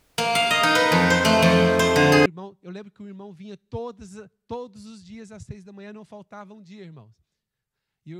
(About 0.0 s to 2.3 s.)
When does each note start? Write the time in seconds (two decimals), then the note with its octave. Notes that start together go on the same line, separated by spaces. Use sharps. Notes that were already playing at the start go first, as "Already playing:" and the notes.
0.18 A#3
0.35 F5
0.51 D#5
0.63 D#4
0.75 B4
0.92 F2
1.10 C5
1.25 A3
1.42 F2
1.79 C5
1.96 D3
2.12 G#4